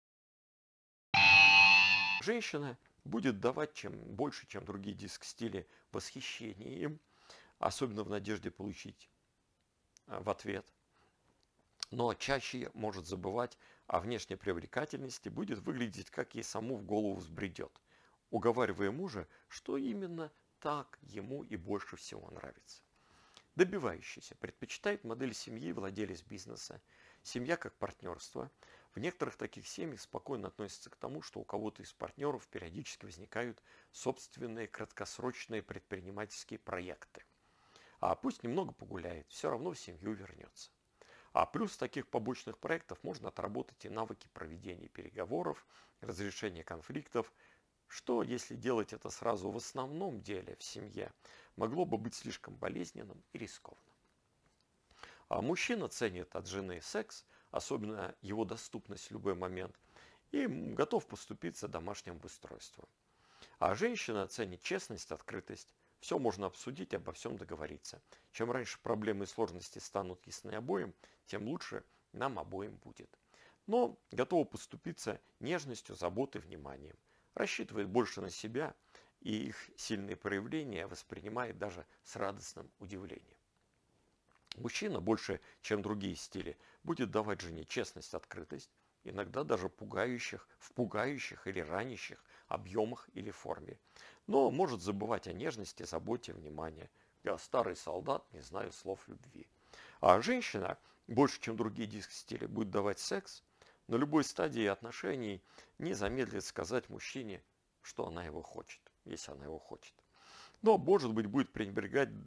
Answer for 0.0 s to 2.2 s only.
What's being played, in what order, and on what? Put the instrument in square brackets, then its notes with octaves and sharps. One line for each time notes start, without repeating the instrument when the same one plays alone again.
[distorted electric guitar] G5 A5